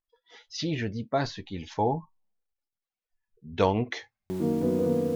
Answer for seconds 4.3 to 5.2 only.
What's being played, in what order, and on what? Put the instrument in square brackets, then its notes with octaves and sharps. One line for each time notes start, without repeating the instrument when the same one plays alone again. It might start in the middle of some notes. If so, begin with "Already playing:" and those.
Already playing: [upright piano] F#2
D#3 A#3
F#2 B3
B3
D#3 A#3